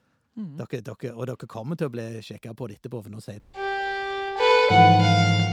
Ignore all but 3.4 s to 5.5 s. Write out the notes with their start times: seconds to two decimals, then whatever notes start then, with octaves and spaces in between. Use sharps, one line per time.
3.56 G4
4.37 A4 B4
4.70 G#2 E3 F3 F#5
5.01 F5